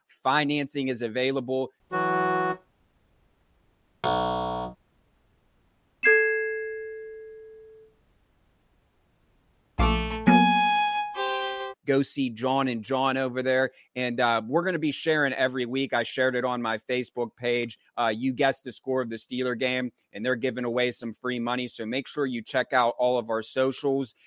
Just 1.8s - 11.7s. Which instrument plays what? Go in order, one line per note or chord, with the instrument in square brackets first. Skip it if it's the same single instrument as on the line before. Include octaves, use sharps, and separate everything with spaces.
[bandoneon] E3 F#3 F#4
[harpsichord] B1
[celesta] A4 G#6 C7 E7
[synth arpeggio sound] A#1 F5 D6 [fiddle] A3
[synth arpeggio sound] F#3 A#3 B3 [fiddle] G#5
[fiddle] G4 C5